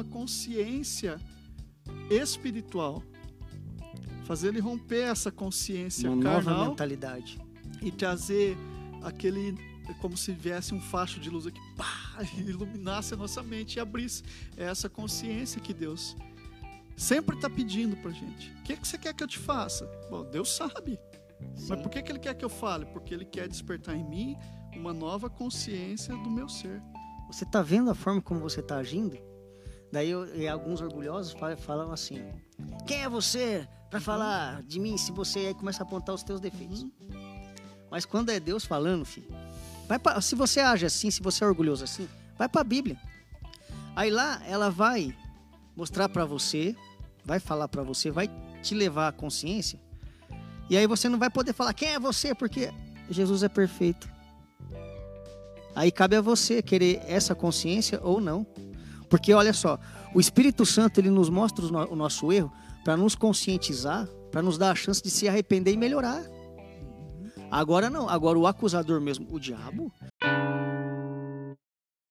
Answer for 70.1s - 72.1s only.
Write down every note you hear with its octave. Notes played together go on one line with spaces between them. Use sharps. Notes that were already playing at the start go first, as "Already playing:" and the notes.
C#3 D4 B4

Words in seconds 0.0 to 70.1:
consciência espiritual, fazer ele romper essa consciência uma carnal nova mentalidade e trazer aquele é como se viesse um facho de luz aqui, pá, iluminasse a nossa mente e abrisse essa consciência que Deus sempre está pedindo para gente. O que, que você quer que eu te faça? Bom, Deus sabe. Sim. Mas por que, que Ele quer que eu fale? Porque Ele quer despertar em mim uma nova consciência do meu ser. Você está vendo a forma como você está agindo? Daí eu, alguns orgulhosos falam assim: Quem é você para falar de mim se você aí começa a apontar os teus defeitos? Uhum. Mas quando é Deus falando, filho, vai pra, se você age assim, se você é orgulhoso assim, vai para a Bíblia. Aí lá ela vai mostrar para você, vai falar para você, vai te levar à consciência. E aí você não vai poder falar quem é você, porque Jesus é perfeito. Aí cabe a você querer essa consciência ou não. Porque olha só, o Espírito Santo ele nos mostra o nosso erro para nos conscientizar, para nos dar a chance de se arrepender e melhorar. Agora não, agora o acusador mesmo, o diabo,